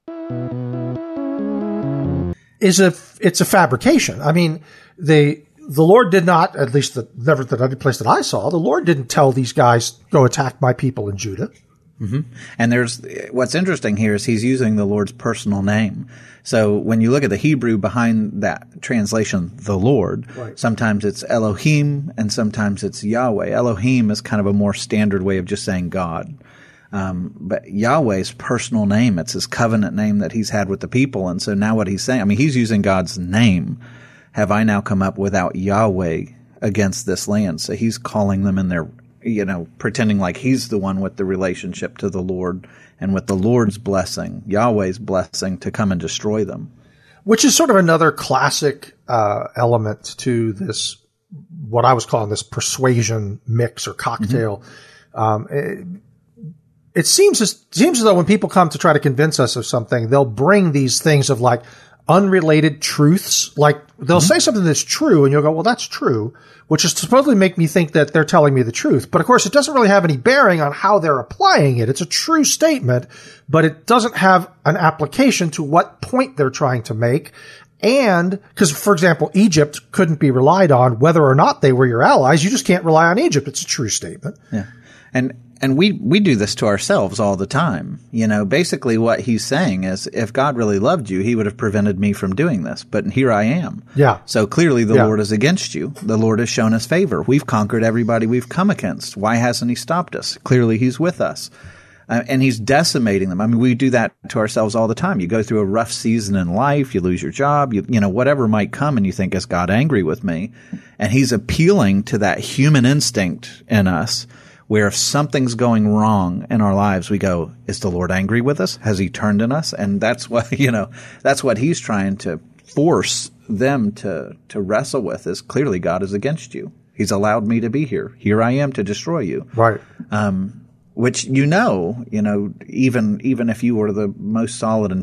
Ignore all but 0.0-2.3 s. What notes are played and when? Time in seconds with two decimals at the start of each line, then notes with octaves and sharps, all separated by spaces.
0.08 E4
0.30 B2
0.51 B2
0.73 E4
0.95 E4
1.17 C#4
1.39 G#3
1.61 E4
1.83 C#3
2.04 F2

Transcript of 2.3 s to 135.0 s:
is a, it's a fabrication. I mean, they, the Lord did not, at least the never the other place that I saw, the Lord didn't tell these guys go attack my people in Judah. Mm-hmm. And there's what's interesting here is he's using the Lord's personal name. So when you look at the Hebrew behind that translation, the Lord, right. sometimes it's Elohim and sometimes it's Yahweh. Elohim is kind of a more standard way of just saying God. Um, but Yahweh's personal name, it's his covenant name that he's had with the people. And so now what he's saying, I mean, he's using God's name have I now come up without Yahweh against this land? So he's calling them in their, you know, pretending like he's the one with the relationship to the Lord and with the Lord's blessing, Yahweh's blessing to come and destroy them. Which is sort of another classic uh, element to this, what I was calling this persuasion mix or cocktail. Mm-hmm. Um, it, it seems as, seems as though when people come to try to convince us of something, they'll bring these things of like, unrelated truths. Like they'll mm-hmm. say something that's true and you'll go, well, that's true, which is supposedly make me think that they're telling me the truth. But of course, it doesn't really have any bearing on how they're applying it. It's a true statement, but it doesn't have an application to what point they're trying to make. And because, for example, Egypt couldn't be relied on whether or not they were your allies. You just can't rely on Egypt. It's a true statement. Yeah. And and we we do this to ourselves all the time. You know, basically what he's saying is if God really loved you, he would have prevented me from doing this, but here I am. Yeah. So clearly the yeah. Lord is against you. The Lord has shown us favor. We've conquered everybody we've come against. Why hasn't he stopped us? Clearly he's with us. Uh, and he's decimating them. I mean, we do that to ourselves all the time. You go through a rough season in life, you lose your job, you, you know, whatever might come and you think, is God angry with me? And he's appealing to that human instinct in us where if something's going wrong in our lives, we go, is the Lord angry with us? Has he turned in us? And that's what, you know, that's what he's trying to force them to, to wrestle with is clearly God is against you. He's allowed me to be here. Here I am to destroy you. Right. Um, which you know, you know, even, even if you were the most solid in